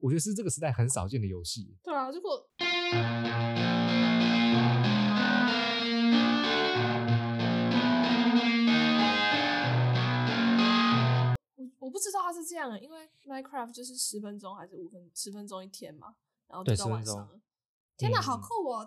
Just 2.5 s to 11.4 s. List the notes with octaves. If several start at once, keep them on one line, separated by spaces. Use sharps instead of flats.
F4
A#2
A#2
F3
A#3
F4
B2
G#3
B3
A#4
A#3
D4
F#4
A#2
A#2
F3
B3
A#3
A#3
D#4
G#4
D4
B2
F#3
A#3
G#4
B2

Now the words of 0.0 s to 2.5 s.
我觉得是这个时代很少见的游戏。对啊，如果